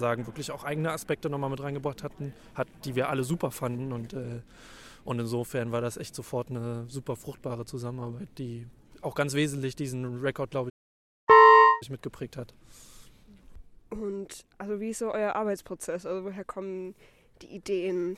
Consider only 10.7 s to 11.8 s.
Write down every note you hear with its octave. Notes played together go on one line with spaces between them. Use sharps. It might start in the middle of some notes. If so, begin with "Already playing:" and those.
A4 A#5 C6